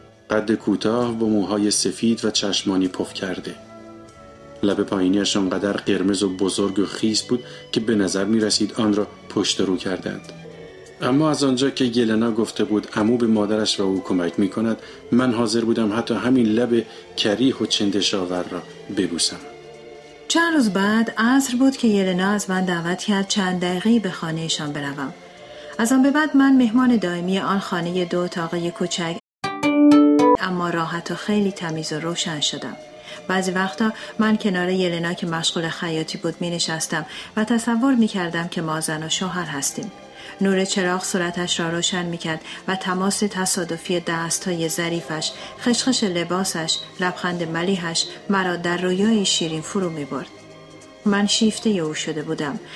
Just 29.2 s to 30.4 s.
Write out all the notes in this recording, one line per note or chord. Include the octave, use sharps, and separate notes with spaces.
G4
D4
A4
B3